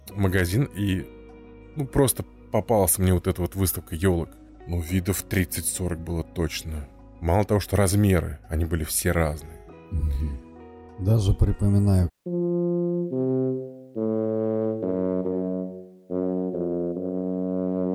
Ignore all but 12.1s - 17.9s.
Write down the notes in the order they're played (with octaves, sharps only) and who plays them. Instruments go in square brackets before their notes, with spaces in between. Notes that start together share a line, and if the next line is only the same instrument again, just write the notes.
[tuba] F3
C3
A2
F#2
F#2
F#2
F2
F#2